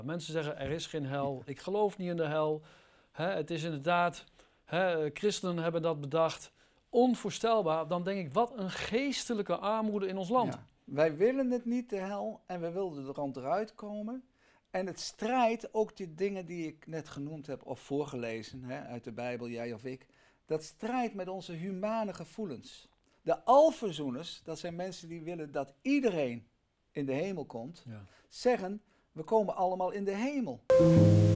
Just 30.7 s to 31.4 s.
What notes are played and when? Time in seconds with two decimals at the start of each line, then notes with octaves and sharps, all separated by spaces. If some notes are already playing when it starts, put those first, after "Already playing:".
Already playing: C5
30.79 E3
30.96 G#2